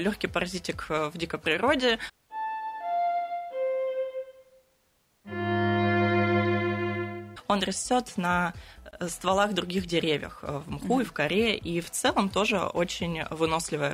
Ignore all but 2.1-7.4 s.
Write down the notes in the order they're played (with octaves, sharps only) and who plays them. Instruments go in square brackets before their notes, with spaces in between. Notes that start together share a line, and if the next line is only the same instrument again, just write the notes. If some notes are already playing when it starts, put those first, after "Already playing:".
[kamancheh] A5
F5
C5
[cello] G#2 F4